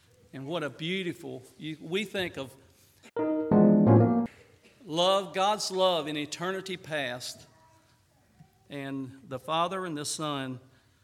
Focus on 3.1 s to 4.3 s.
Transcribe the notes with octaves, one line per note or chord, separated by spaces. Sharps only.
D#4 A#4
E3 F3 G#3 B3 D4
A2 F3 A#3 B3 C#4 F#4
A#3